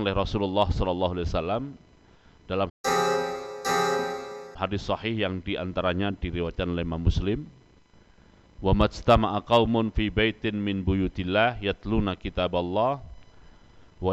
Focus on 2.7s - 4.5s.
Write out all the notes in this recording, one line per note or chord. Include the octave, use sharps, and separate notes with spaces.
C#3 F3 C4 G4
C#3 F3 C4 G4